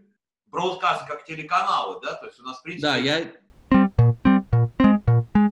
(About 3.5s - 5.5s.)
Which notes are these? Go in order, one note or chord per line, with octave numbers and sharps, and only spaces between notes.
G3 C4
A#2
G3 C4
A#2
G#3 C4
A#2
G#3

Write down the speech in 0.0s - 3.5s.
Бродкаст как телеканалы, да, то есть у нас, в принципе, да, я,